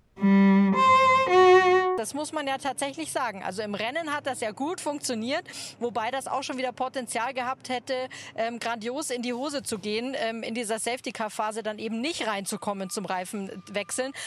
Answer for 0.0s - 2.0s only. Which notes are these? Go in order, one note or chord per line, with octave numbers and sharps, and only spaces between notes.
G3
C5
F#4